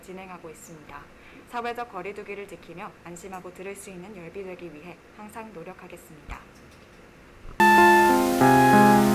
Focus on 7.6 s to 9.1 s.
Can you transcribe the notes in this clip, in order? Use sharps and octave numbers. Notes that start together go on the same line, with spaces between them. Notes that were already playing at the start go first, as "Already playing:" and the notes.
Already playing: G#3 F4 A5
F4
C4
C3 G#5
G#3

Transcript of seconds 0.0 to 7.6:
진행하고 있습니다. 사회적 거리두기를 지키며 안심하고 들을 수 있는 열비 되기 위해 항상 노력하겠습니다.